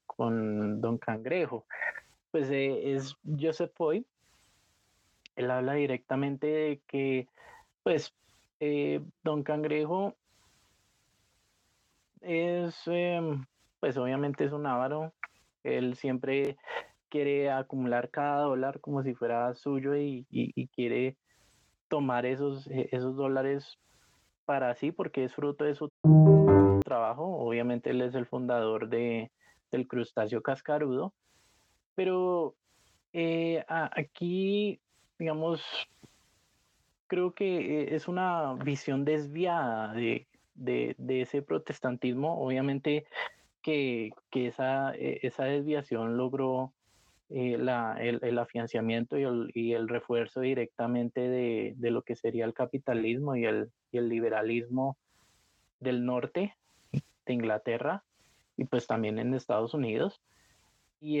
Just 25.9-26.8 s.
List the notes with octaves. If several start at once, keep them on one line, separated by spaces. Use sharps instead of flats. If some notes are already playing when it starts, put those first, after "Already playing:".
D#3
G3
G2 D4